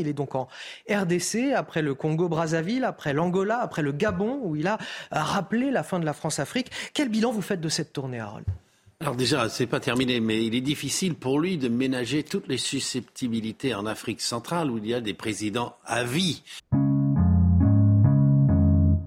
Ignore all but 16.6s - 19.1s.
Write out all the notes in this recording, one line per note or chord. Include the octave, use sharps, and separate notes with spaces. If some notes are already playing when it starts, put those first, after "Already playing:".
C#3 G#3 C#4
F2 F3 G#3
G#2 G#3 C#4
C#3 G#3 C#4
F2 D#3 G#3 C#4